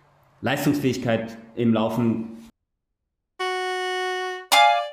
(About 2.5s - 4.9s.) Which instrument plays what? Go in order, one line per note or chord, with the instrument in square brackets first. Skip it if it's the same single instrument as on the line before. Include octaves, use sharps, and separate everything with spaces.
[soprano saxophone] F#4
[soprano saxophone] D5 [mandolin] F5 G#5 D6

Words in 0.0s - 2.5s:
Leistungsfähigkeit im Laufen